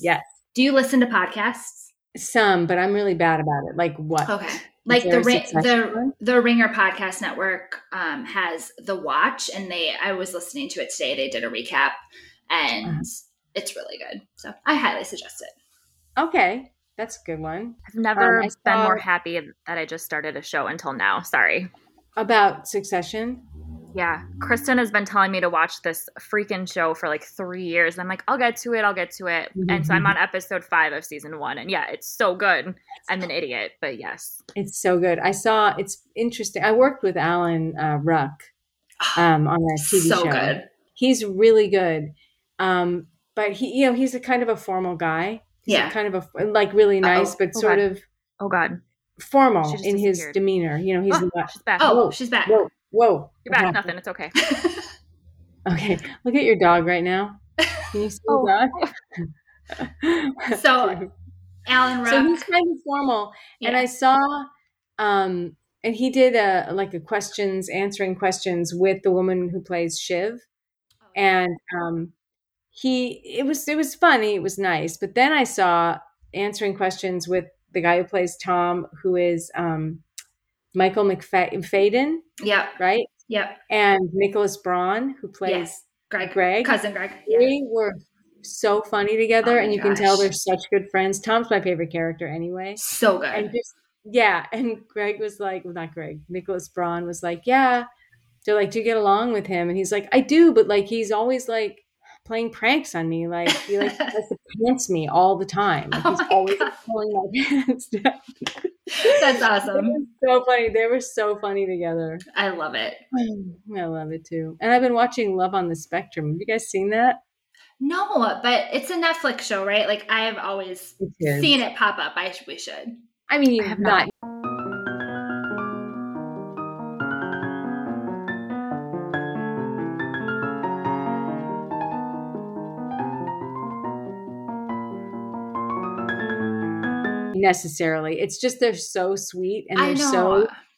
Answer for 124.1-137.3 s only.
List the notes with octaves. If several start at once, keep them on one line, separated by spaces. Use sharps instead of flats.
A#3
B2 D#6
E6
G3
F6
B2 G6
G#6
B3
F#6
B2 F6
F6
G#3
D6
B2
B3
D#3
G3
D#3 D#6
A#3
C#3 F6
F#6
F#3 G6
G6
C#3 G#6
B3
A#2
F#3
A#2 A6
B3
D3
F3
D3 G#6
A3
C3
E3
C3 A6
G#6
A3
F6
C#3 E6
F#3 A#5
C#3 A#5
A#3
D#3
G3
D#3 A5
G#5
B3 A5
D#3
G#3
D#3
B3
G5
C3 G#5
A5
F3
A#5
C3 B5
C6
A#3
C6
B2 A#5
G3
B2
A#3
A#2 B5
G3
A#2
A#3
A#2 C6
C#6
F#3
D#6
A#2 E6
G#6
A3 A6
G#6
A2
E3
B3 G#6
G#3 A6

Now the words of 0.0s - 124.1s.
Yes. Do you listen to podcasts? Some, but I'm really bad about it. Like what? Okay. Like the the the Ringer podcast network um, has the Watch, and they I was listening to it today. They did a recap, and uh-huh. it's really good. So I highly suggest it. Okay, that's a good one. I've never um, been more happy that I just started a show until now. Sorry. About Succession? Yeah. Kristen has been telling me to watch this freaking show for like three years. And I'm like, I'll get to it. I'll get to it. Mm-hmm. And so I'm on episode five of season one. And yeah, it's so good. I'm an idiot, but yes. It's so good. I saw, it's interesting. I worked with Alan uh, Ruck um, on that TV so show. good. He's really good. Um, but he, you know, he's a kind of a formal guy yeah, kind of a like really nice, Uh-oh. but oh, sort God. of oh god formal in his demeanor. You know, he's oh, not, she's back. Oh, whoa, she's back. Whoa, whoa, you're back. Nothing. It's okay. okay, look at your dog right now. Can you see oh. the dog? so, Alan Ruck. So he's kind of formal, yeah. and I saw, um, and he did a like a questions answering questions with the woman who plays Shiv, oh. and um, he it was it was funny it was nice but then i saw answering questions with the guy who plays tom who is um, michael macfadyen yeah right? Yeah and nicholas braun who plays yes. greg. Greg. Cousin greg. Yeah. they were so funny together oh and you gosh. can tell they're such good friends. Tom's my favorite character anyway. So good. And just yeah and greg was like well not greg nicholas braun was like yeah. They're like do you get along with him? And he's like i do but like he's always like playing pranks on me. Like he like to pants me all the time. Like, oh he's always like, pulling my pants down. That's awesome. so funny. They were so funny together. I love it. I love it too. And I've been watching Love on the Spectrum. Have you guys seen that? No, but it's a Netflix show, right? Like I have always seen it pop up. I we should. I mean, I have not not.